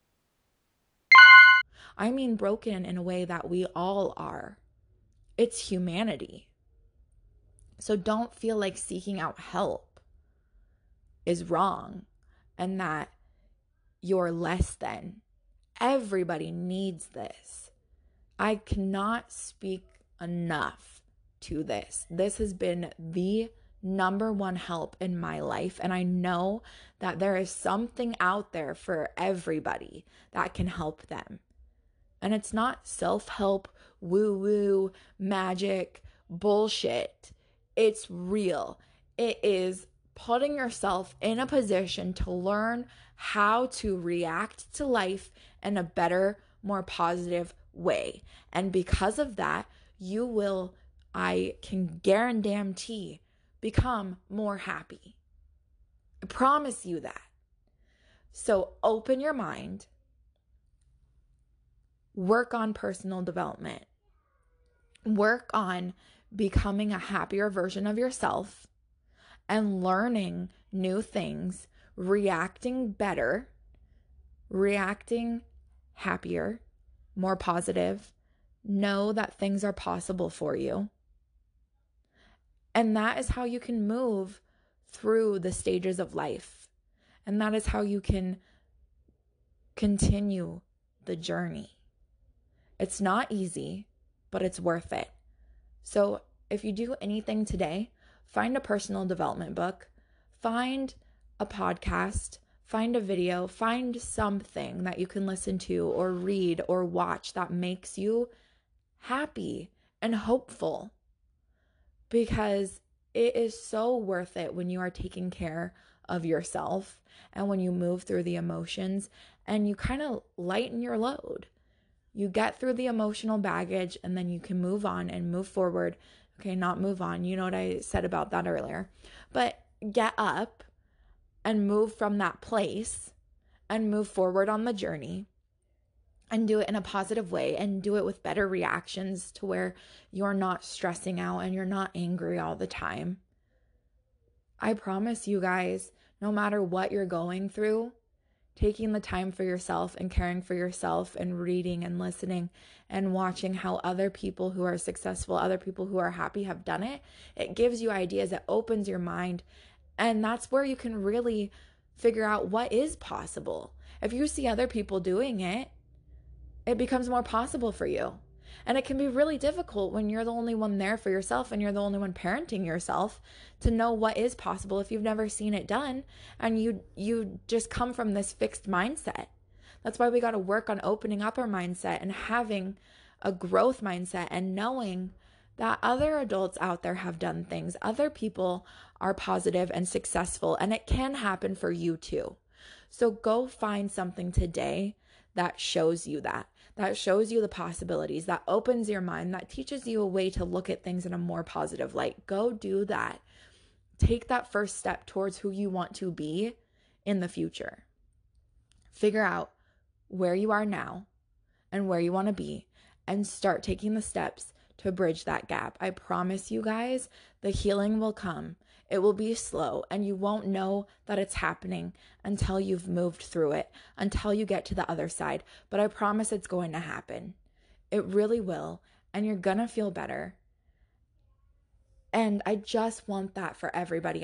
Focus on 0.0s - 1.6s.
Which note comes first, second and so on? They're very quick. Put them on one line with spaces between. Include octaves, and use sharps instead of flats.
C7 C6 F#6